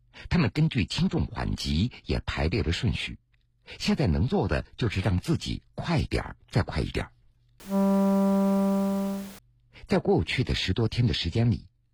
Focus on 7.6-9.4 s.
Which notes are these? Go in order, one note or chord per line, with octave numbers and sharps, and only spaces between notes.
G3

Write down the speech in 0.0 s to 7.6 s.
他们根据轻重缓急也排列了顺序，现在能做的就是让自己快点儿，再快一点儿。